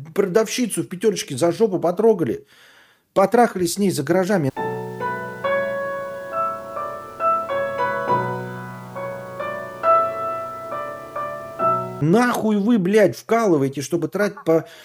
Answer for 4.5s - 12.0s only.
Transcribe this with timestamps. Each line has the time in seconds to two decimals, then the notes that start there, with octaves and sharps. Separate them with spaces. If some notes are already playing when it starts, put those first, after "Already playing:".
4.57 B2 F#3 A4 A5
5.00 B4 B5
5.44 C#5 C#6
6.32 E5 E6
6.76 D5 D6
7.20 E5 E6
7.49 C#5 C#6
7.78 B4 B5
8.07 B2 F#3 B4 B5
8.95 C#5 C#6
9.40 D5 D6
9.83 E5 E6
10.71 D5 D6
11.16 D5 D6
11.59 B2 F#3 E5 E6